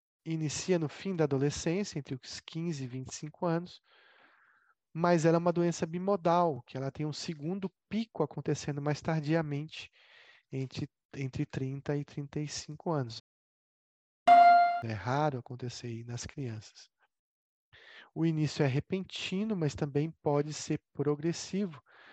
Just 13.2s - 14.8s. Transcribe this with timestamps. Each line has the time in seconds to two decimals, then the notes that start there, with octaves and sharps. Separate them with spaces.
14.27 F5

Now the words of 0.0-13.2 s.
inicia no fim da adolescência, entre os 15 e 25 anos, mas ela é uma doença bimodal, que ela tem um segundo pico acontecendo mais tardiamente, entre, entre 30 e 35 anos.